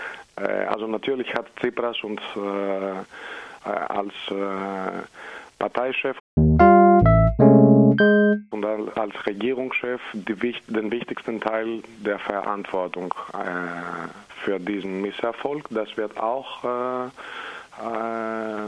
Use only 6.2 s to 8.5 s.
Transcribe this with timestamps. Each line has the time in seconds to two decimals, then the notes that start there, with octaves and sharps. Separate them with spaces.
6.37 D#2
6.59 G3 F4 F5
7.02 A1 E5
7.39 C3 G#3 A3 C#4
7.98 G#3 G6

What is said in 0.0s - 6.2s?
Äh, also natürlich hat Tsipras uns äh, als Parteichef